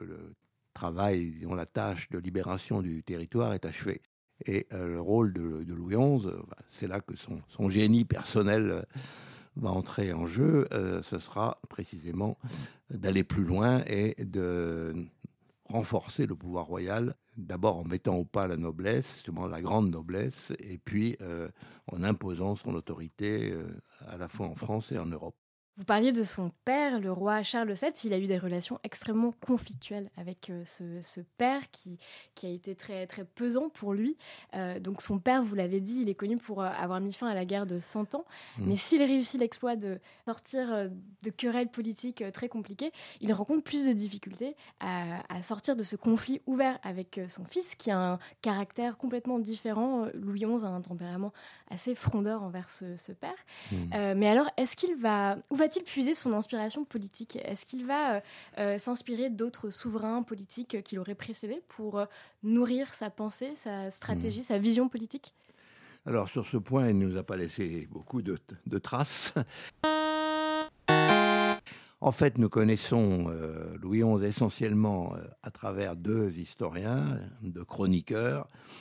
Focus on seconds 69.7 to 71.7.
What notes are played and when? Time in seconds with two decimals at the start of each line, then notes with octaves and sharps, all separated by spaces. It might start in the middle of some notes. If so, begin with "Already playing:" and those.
69.84 D#4
70.88 D#3 F#4 A5
71.08 G#3 F4 G5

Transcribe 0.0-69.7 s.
le travail, dont la tâche de libération du territoire est achevée. Et euh, le rôle de, Louis XI, euh, c'est là que son, son, génie personnel euh, va entrer en jeu. ce sera précisément d'aller plus loin et de renforcer le pouvoir royal, d'abord en mettant au pas la noblesse, justement la grande noblesse, et puis en imposant son autorité à la fois en France et en Europe. Vous parliez de son père, le roi Charles VII. Il a eu des relations extrêmement conflictuelles avec euh, ce, père qui, qui a été très, très pesant pour lui. Euh, donc son père, vous l'avez dit, il est connu pour euh, avoir mis fin à la guerre de 100 ans. Mm. Mais s'il réussit l'exploit de sortir de querelles politiques très compliquées, il rencontre plus de difficultés à, sortir de ce conflit ouvert avec son fils, qui a un caractère complètement différent. Louis XI a un tempérament assez frondeur envers ce, père. Mm. mais alors, est-ce qu'il va... Où va va-t-il puiser son inspiration politique Est-ce qu'il va euh, euh, s'inspirer d'autres souverains politiques qui l'auraient précédé pour euh, nourrir sa pensée, sa stratégie, hmm. sa vision politique? Alors sur ce point, il ne nous a pas laissé beaucoup de, traces.